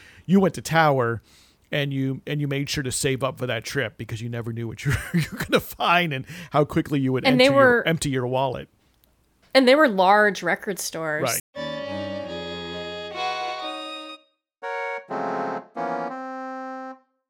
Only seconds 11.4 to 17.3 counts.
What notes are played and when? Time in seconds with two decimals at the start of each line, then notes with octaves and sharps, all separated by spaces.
11.55 D#2 C#4 D5 B5 A6
11.86 G2 D#4 G#5
12.27 F2 G#4
12.73 D#5
13.13 F4 F#4 G#4 B4 F#5
13.61 D#4 C#5 D#6
14.63 A#4 C#5 F#5
15.10 C#3 F3 F#3 G#3 A3 C4
15.76 E3 F3 A#3 B3 C#4
16.09 C4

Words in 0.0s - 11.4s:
you went to Tower and you and you made sure to save up for that trip because you never knew what you were, you were going to find and how quickly you would and empty, were, your, empty your wallet. And they were large record stores, right.